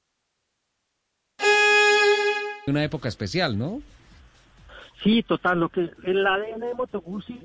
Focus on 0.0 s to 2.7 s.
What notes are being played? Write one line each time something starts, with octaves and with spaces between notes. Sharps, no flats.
G#4